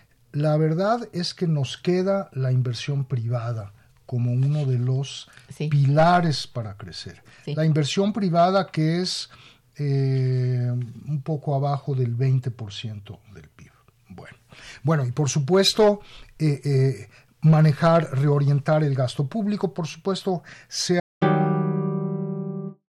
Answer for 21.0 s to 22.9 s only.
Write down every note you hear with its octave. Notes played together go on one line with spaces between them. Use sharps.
D#3 F#3 G3 G4